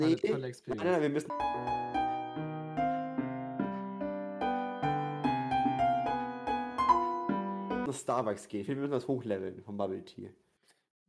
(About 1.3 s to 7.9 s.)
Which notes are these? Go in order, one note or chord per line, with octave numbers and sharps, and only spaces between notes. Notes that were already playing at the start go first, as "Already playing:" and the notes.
Already playing: D4 B5
G#5
B2
G#5
D#4 G5
D#3
C4 F5
C3
G3
D4
B3 G5
D3 G5
C3 G#5
G5
C3
F5
B3 G#5
B3 G#5
C6
F4 B5
G3
B3